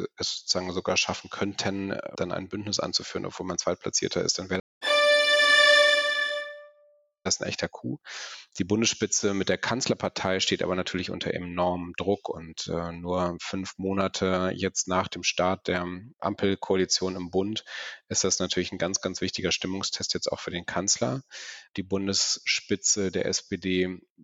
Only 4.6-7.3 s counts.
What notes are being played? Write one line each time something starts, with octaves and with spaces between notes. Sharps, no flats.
D5 A6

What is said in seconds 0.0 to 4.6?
es sozusagen sogar schaffen könnten, dann ein Bündnis anzuführen, obwohl man Zweitplatzierter ist, dann wäre